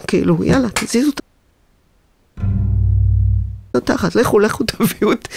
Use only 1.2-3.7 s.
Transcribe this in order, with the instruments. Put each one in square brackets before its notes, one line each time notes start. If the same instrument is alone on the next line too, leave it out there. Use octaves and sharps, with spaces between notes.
[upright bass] B1 G2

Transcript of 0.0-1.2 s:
כאילו, יאללה, תזיזו את